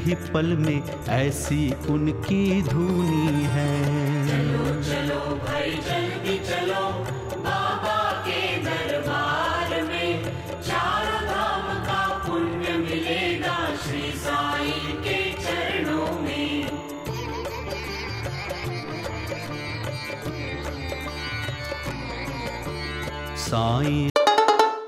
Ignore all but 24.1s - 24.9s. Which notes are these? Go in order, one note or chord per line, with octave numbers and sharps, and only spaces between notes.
D5
G#4
A4
G#4
A4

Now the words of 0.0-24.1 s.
ही पल में ऐसी उनकी धुनी है। चलो चलो भाई चलो साई